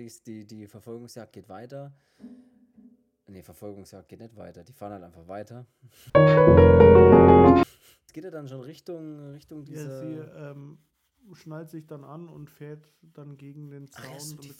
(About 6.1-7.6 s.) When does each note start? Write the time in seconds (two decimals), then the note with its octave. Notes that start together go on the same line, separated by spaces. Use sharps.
6.15 D#3 C#5
6.37 B4
6.47 F1
6.57 A#4
6.80 G#3 A#4
6.95 F#4
7.12 F2 G#4
7.28 G#4
7.44 C#4 F4